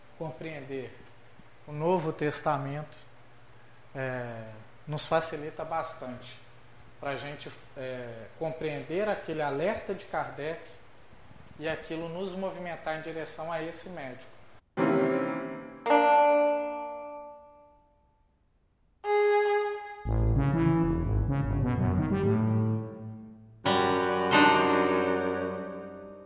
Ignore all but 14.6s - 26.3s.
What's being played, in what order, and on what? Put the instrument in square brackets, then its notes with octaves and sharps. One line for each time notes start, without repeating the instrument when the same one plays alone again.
[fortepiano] C3 D#3 E3 A#3 C4 C#4
[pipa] A#3 D4
[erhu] G#4
[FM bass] A1
C#3
E3
E1
G#1
C#3
G1
B2
F#2
D#3
G3
A2
[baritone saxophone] F#2 [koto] G3
[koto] D4 D#4 C5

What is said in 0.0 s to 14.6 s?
compreender o Novo Testamento, é, nos facilita bastante para a gente é, compreender aquele alerta de Kardec e aquilo nos movimentar em direção a esse médico,